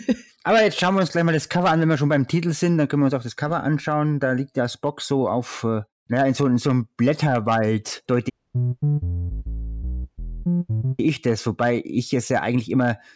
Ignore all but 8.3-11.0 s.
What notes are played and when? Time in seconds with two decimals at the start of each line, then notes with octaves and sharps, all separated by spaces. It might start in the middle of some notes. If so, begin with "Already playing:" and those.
8.54 B2
8.82 D3
9.02 F2
9.30 G#1
9.45 A1
9.83 B1
10.18 E1
10.46 F3
10.69 A2
10.83 C3